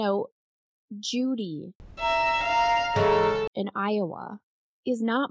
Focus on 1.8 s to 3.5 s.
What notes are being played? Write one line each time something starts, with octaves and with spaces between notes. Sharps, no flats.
E5 A#5
F5
C#3 E3 G#3 A4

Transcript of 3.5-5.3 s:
in Iowa is not